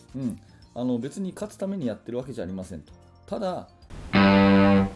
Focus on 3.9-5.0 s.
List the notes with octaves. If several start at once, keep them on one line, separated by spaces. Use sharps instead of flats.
G2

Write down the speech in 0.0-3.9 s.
うん、あの別に勝つためにやってるわけじゃありませんと。ただ